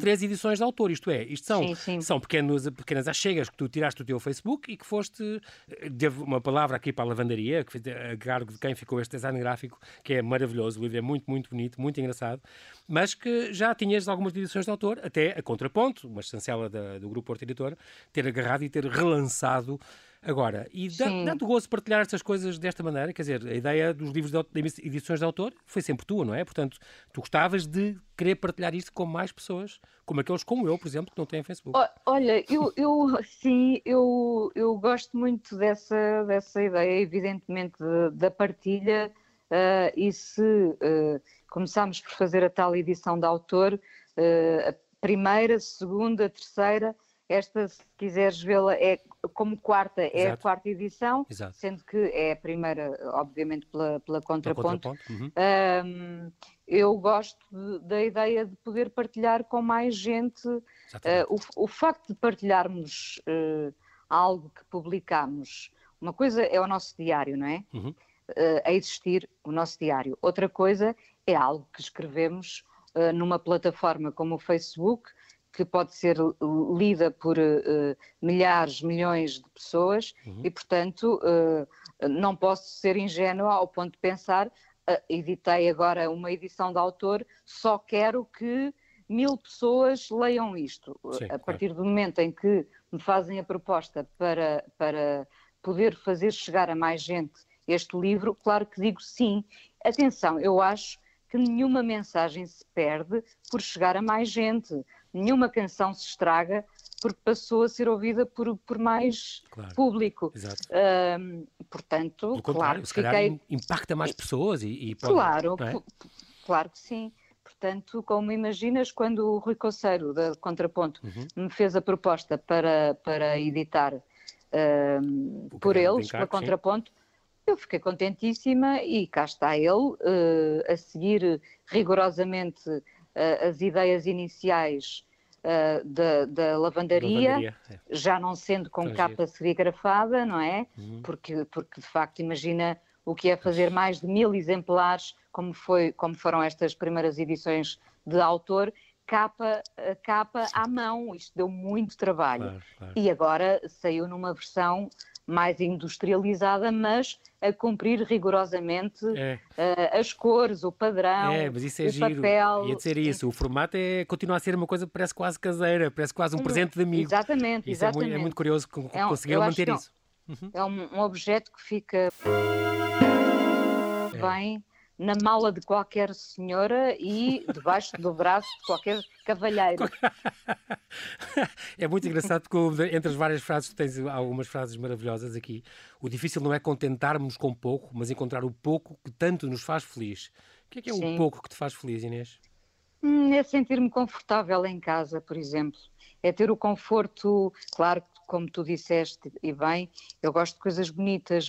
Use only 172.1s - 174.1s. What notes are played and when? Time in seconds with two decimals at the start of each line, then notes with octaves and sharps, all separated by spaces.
172.25 G#2 E4 F5
173.01 G#3 A#3 C4 C#4 C5 G5 A5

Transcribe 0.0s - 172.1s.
três edições de autor, isto é, isto são, sim, sim. são pequenos, pequenas achegas que tu tiraste do teu Facebook e que foste. Devo uma palavra aqui para a lavandaria, que a cargo de quem ficou este design gráfico, que é maravilhoso, o livro é muito, muito bonito, muito engraçado, mas que já tinha tinhas algumas edições de autor, até a Contraponto, uma chancela da, do Grupo Horta Editora, ter agarrado e ter relançado agora. E dá-te gozo partilhar estas coisas desta maneira? Quer dizer, a ideia dos livros de, de edições de autor foi sempre tua, não é? Portanto, tu gostavas de querer partilhar isto com mais pessoas, como aqueles como eu, por exemplo, que não têm Facebook. Olha, eu, eu sim, eu, eu gosto muito dessa, dessa ideia, evidentemente, da partilha Uh, e se uh, começámos por fazer a tal edição de autor, uh, a primeira, segunda, terceira, esta, se quiseres vê-la, é como quarta, é Exato. a quarta edição, Exato. sendo que é a primeira, obviamente, pela, pela contraponto. contraponto. Uhum. Um, eu gosto de, da ideia de poder partilhar com mais gente. Uh, o, o, facto de partilharmos uh, algo que publicamos, uma coisa é o nosso diário, não é? Uhum uh, a existir o nosso diário. Outra coisa é algo que escrevemos uh, numa plataforma como o Facebook, que pode ser lida por uh, milhares, milhões de pessoas uhum. e, portanto, uh, não posso ser ingênua ao ponto de pensar, uh, editei agora uma edição de autor, só quero que mil pessoas leiam isto. Sim, a partir claro. do momento em que me fazem a proposta para, para poder fazer chegar a mais gente este livro, claro que digo sim. Atenção, eu acho que nenhuma mensagem se perde por chegar a mais gente, nenhuma canção se estraga porque passou a ser ouvida por, por mais claro. público. Exato. Um, portanto, claro, se fiquei... impacta mais pessoas e, e pode, claro, é? claro que sim. Portanto, como imaginas, quando o Rui Coceiro, da Contraponto, uhum. me fez a proposta para, para editar por eles, pela Contraponto, sim. Eu fiquei contentíssima e cá está ele uh, a seguir rigorosamente uh, as ideias iniciais da, da, lavandaria, lavandaria é. já não sendo com capa serigrafada, não é? Uhum. Porque, porque de facto, imagina o que é fazer mais de mil exemplares, como, foi, como foram estas primeiras edições de autor, capa a capa à mão. Isto deu muito trabalho. Claro, claro. E agora saiu numa versão mais industrializada, mas a cumprir rigorosamente é. uh, as cores, o padrão, é, mas isso é o giro. papel. Ia dizer isso, o formato é, continua a ser uma coisa parece quase caseira, parece quase um, presente de amigo. Exatamente, isso exatamente. É, muito, é muito curioso é um, conseguiram manter isso. Uhum. É um, um, objeto que fica é.